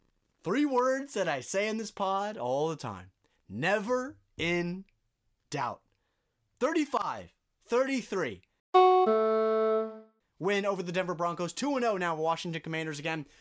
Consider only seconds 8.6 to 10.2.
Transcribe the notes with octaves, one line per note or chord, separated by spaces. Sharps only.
F#4
A3